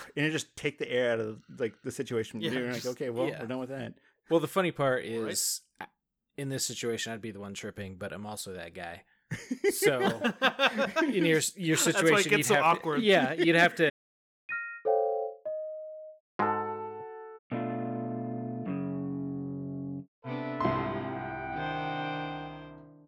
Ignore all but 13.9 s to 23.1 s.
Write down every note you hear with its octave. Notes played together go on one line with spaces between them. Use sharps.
F6 A#6 D#7
A4 C5 C#5 F5 G5
D#5
G#2 G#3 F#4 A4 F#5 A5
B2 A3 D4 F4
F#2 A2 C#3
C3 B3 D4 A4 B4 E5
C2 G#2 C3 F3 C6
F#5 G5
D#3 D4 C5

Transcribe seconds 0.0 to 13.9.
you just take the air out of like the situation. Yeah, you're like, okay, well, yeah. we're done with that. Well, the funny part is, in this situation, I'd be the one tripping, but I'm also that guy. So in your your situation, That's why situation, it gets you'd so have awkward. To, yeah, you'd have to.